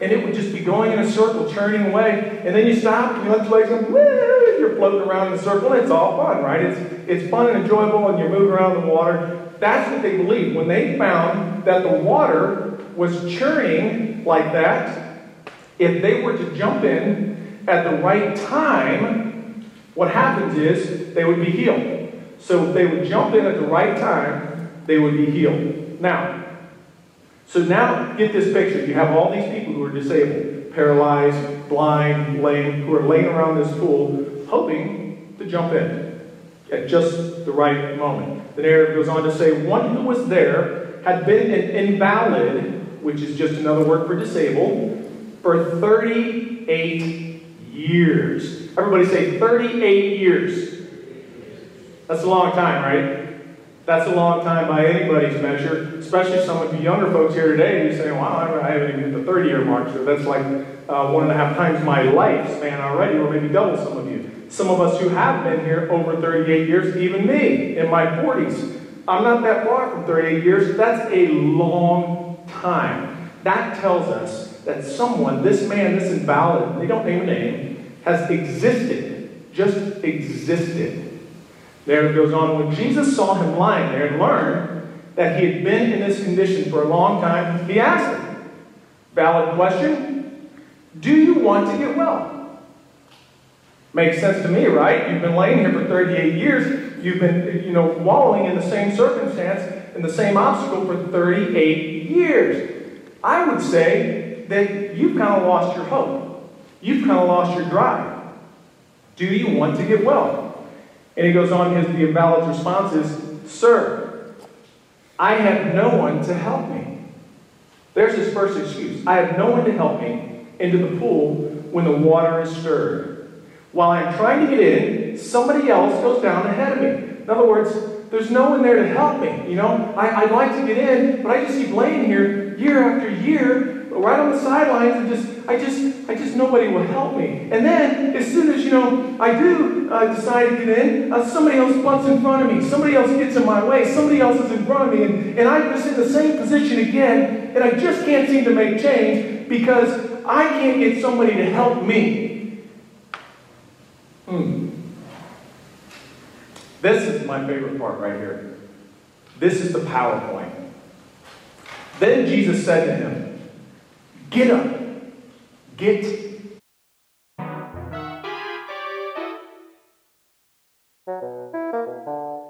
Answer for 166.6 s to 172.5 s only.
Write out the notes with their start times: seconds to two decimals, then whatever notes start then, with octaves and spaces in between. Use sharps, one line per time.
167.38 D3 D#3 F#3 B3
167.74 F2 B2
167.91 D#3 E5 F#5
168.23 F4 G4 G#4 G#5 B5
168.68 G4 C#5 D5 D6
169.15 E4 F#4 A4 D#5
171.07 F#3
171.22 B2
171.54 E4
171.73 A#3
171.87 B2
172.07 D3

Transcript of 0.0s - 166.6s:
And it would just be going in a circle, churning away. And then you stop, and you let your legs go, woo, you're floating around in a circle, and it's all fun, right? It's, it's fun and enjoyable, and you're moving around in the water. That's what they believed. When they found that the water was churning like that, if they were to jump in at the right time, what happens is they would be healed. So if they would jump in at the right time, they would be healed. Now, so now get this picture. You have all these people who are disabled, paralyzed, blind, lame, who are laying around this pool hoping to jump in at just the right moment. The narrative goes on to say one who was there had been an invalid, which is just another word for disabled, for 38 years. Everybody say 38 years. That's a long time, right? That's a long time by anybody's measure, especially some of you younger folks here today who say, wow, I haven't even hit the 30 year mark, so that's like uh, one and a half times my lifespan already, or maybe double some of you. Some of us who have been here over 38 years, even me in my 40s, I'm not that far from 38 years. That's a long time. That tells us that someone, this man, this invalid, they don't name a name, has existed, just existed. There it goes on. When Jesus saw him lying there and learned that he had been in this condition for a long time, he asked him, Valid question, do you want to get well? Makes sense to me, right? You've been laying here for 38 years. You've been, you know, wallowing in the same circumstance, in the same obstacle for 38 years. I would say that you've kind of lost your hope. You've kind of lost your drive. Do you want to get well? And he goes on, his the invalid response is, Sir, I have no one to help me. There's his first excuse. I have no one to help me into the pool when the water is stirred. While I'm trying to get in, somebody else goes down ahead of me. In other words, there's no one there to help me. You know, I, would like to get in, but I just keep laying here year after year, right on the sidelines, and just, I just, I just, nobody will help me. And then, as soon as you know, I do uh, decide to get in, uh, somebody else butts in front of me, somebody else gets in my way, somebody else is in front of me, and, and I'm just in the same position again, and I just can't seem to make change because I can't get somebody to help me. Hmm. This is my favorite part right here. This is the PowerPoint. Then Jesus said to him, Get up. Get